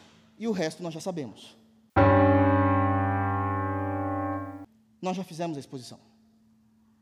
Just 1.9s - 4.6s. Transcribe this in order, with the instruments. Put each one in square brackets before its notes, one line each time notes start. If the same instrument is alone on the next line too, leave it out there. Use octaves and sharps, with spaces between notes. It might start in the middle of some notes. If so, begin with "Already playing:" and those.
[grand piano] G2 G3 C#4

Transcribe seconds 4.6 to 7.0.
Nós já fizemos a exposição.